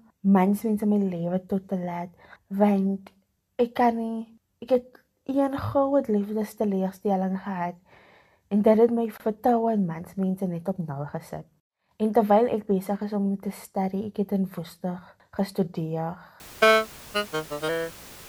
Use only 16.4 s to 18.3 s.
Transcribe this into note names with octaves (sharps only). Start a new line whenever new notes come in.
A3
G#3
D#3
D3
D#3
E3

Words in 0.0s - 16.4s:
mens in my lewe tot te laat want ek kan nie ek het een groot liefdesteleurstelling gehad en dit het my vertroue in mensmense net op nul gesit. En terwyl ek besig is om te studie, ek het in Woester gestudeer,